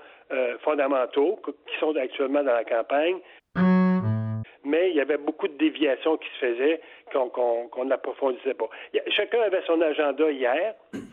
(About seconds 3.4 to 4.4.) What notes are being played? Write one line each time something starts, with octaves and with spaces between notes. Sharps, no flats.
F#3
A2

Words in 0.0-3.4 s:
euh, fondamentaux qui sont actuellement dans la campagne,